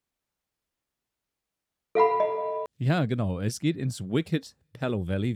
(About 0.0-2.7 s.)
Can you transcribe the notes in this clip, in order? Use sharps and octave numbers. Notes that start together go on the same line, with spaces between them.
A4 F5 F#5 B5
D#5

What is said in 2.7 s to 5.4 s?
Ja, genau. Es geht ins Wicked Pallow Valley.